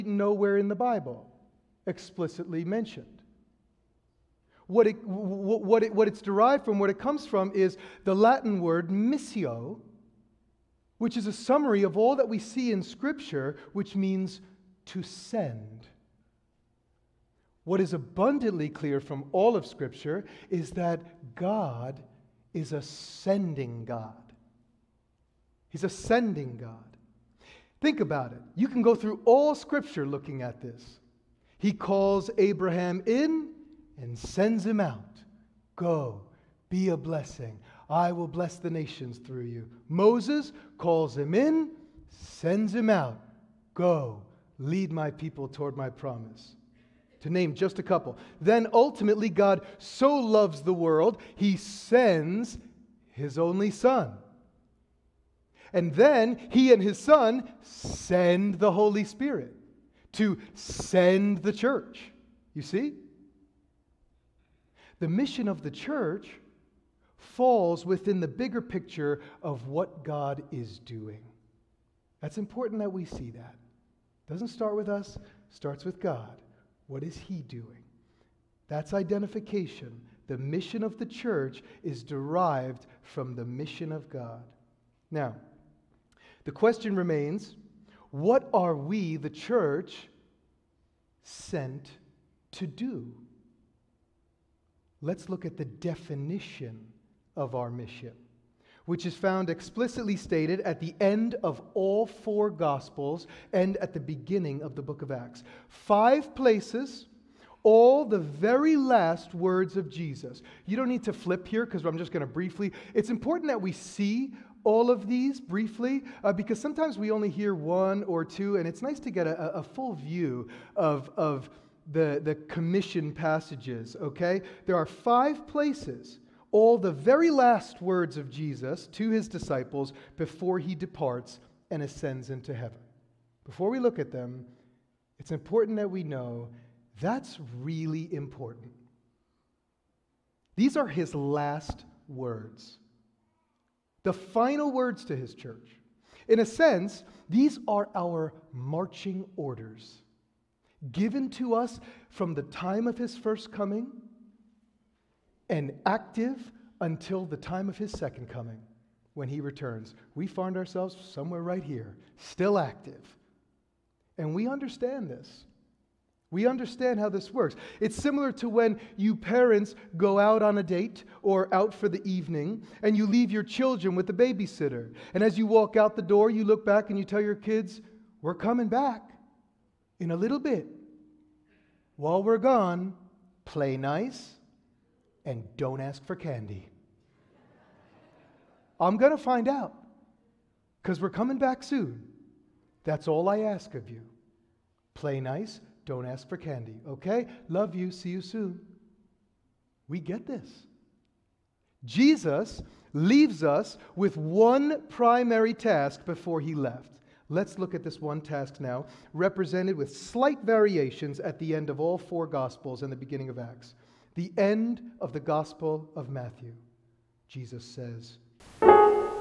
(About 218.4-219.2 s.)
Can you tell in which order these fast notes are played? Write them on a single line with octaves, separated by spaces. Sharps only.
A4 F#4 G#4